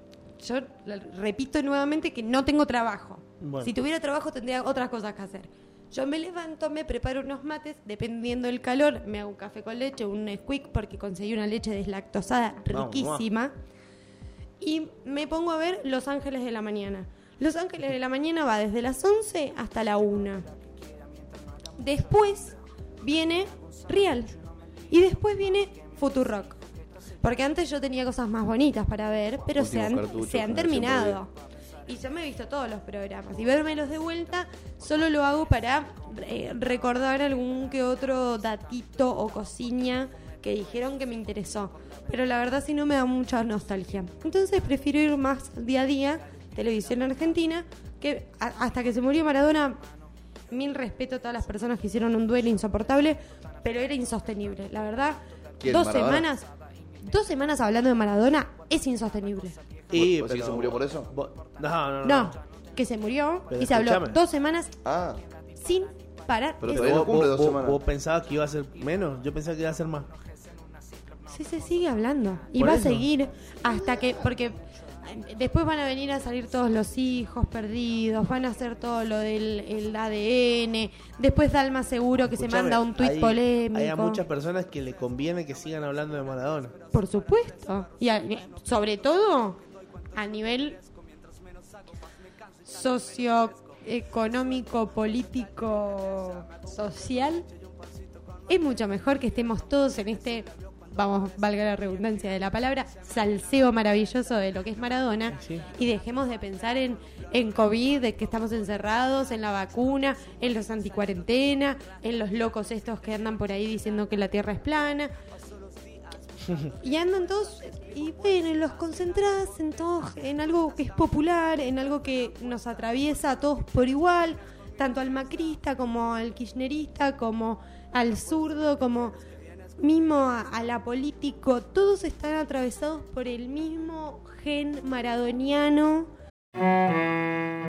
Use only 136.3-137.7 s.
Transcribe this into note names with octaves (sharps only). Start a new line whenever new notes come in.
F#3
E3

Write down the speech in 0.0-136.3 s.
Yo repito nuevamente que no tengo trabajo. Bueno. Si tuviera trabajo tendría otras cosas que hacer. Yo me levanto, me preparo unos mates, dependiendo del calor, me hago un café con leche, un Nesquik porque conseguí una leche deslactosada Vamos, riquísima. Y me pongo a ver Los Ángeles de la Mañana. Los Ángeles de la Mañana va desde las 11 hasta la 1. Después viene Real. Y después viene Futurock. Porque antes yo tenía cosas más bonitas para ver, pero se han, se han terminado. Y yo me he visto todos los programas. Y vermelos de vuelta solo lo hago para eh, recordar algún que otro datito o cocina que dijeron que me interesó. Pero la verdad sí no me da mucha nostalgia. Entonces prefiero ir más día a día, televisión argentina, que a- hasta que se murió Maradona, mil respeto a todas las personas que hicieron un duelo insoportable, pero era insostenible. La verdad, ¿Quién, dos Maradona? semanas, dos semanas hablando de Maradona es insostenible. Y, ¿Vos decís que se murió por eso? vos- No, no, no. No, que se murió Pero y se habló escúchame. dos semanas Ah, sin parar. Pero Es- todavía no ¿Vos, cumple dos vos- semanas. vos pensabas que iba a ser menos? Yo pensaba que iba a ser más. Sí, se sigue hablando. Y Por va eso. a seguir hasta que. Porque después van a venir a salir todos los hijos perdidos, van a hacer todo lo del el ADN. Después Dalma seguro que se manda un tuit hay- polémico. Hay a muchas personas que le conviene que sigan hablando de Maradona. Por supuesto. Y a- sobre todo a nivel socio económico, político, social, es mucho mejor que estemos todos en este, vamos, valga la redundancia de la palabra, salseo maravilloso de lo que es Maradona Sí. y dejemos de pensar en, en COVID, de que estamos encerrados, en la vacuna, en los anticuarentena, en los locos estos que andan por ahí diciendo que la Tierra es plana. Y andan todos, y bueno, los concentrás en todos, en algo que es popular, en algo que nos atraviesa a todos por igual, tanto al macrista como al kirchnerista, como al zurdo, como mismo a, a la político, todos están atravesados por el mismo gen maradoniano,